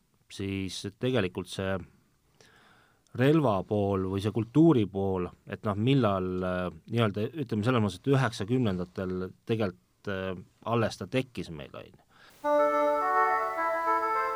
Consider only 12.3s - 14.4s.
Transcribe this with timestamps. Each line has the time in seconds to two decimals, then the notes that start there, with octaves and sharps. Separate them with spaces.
12.44 D4
12.58 A4
12.72 D4
12.86 A4
13.01 F#4
13.15 A4
13.30 E5
13.43 E5
13.57 E4
13.72 E4
13.86 A4
14.01 A4
14.15 C5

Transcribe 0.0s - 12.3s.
siis tegelikult see relva pool või see kultuuri pool, et noh, millal äh, nii-öelda ütleme selles mõttes, et üheksakümnendatel tegelikult äh, alles ta tekkis meil, on ju.